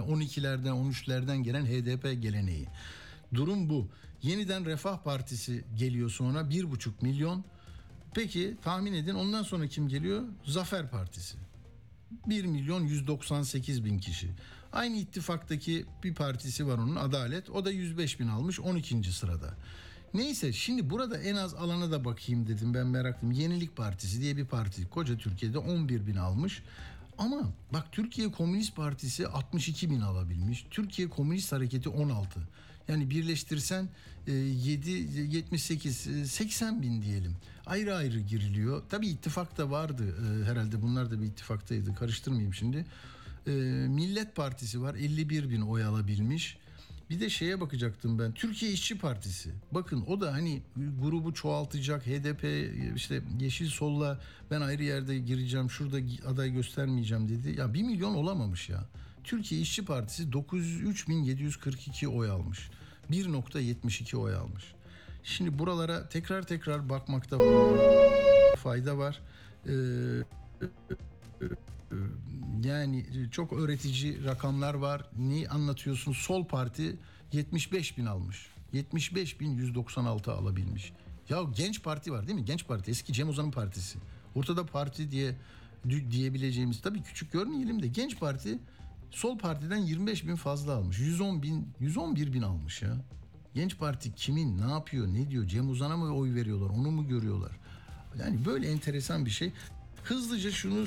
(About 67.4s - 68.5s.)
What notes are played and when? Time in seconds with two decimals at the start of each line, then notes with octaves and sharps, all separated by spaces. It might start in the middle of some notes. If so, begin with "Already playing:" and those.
Already playing: A#2 G#3 B4
67.75 C#5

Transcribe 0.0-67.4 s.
12'lerden 13'lerden gelen HDP geleneği. Durum bu. Yeniden Refah Partisi geliyor sonra 1,5 milyon. Peki tahmin edin ondan sonra kim geliyor? Zafer Partisi. 1 milyon 198 bin kişi. Aynı ittifaktaki bir partisi var onun Adalet. O da 105 bin almış 12. sırada. Neyse şimdi burada en az alana da bakayım dedim ben meraklıyım. Yenilik Partisi diye bir parti. Koca Türkiye'de 11 bin almış. Ama bak Türkiye Komünist Partisi 62 bin alabilmiş. Türkiye Komünist Hareketi 16. Yani birleştirsen 7, 78, 80 bin diyelim. Ayrı ayrı giriliyor. Tabii ittifak da vardı e, herhalde bunlar da bir ittifaktaydı. Karıştırmayayım şimdi. E, Millet Partisi var 51 bin oy alabilmiş. Bir de şeye bakacaktım ben. Türkiye İşçi Partisi. Bakın o da hani grubu çoğaltacak. HDP işte Yeşil Sol'la ben ayrı yerde gireceğim. Şurada aday göstermeyeceğim dedi. Ya bir milyon olamamış ya. Türkiye İşçi Partisi 903.742 oy almış. 1.72 oy almış. Şimdi buralara tekrar tekrar bakmakta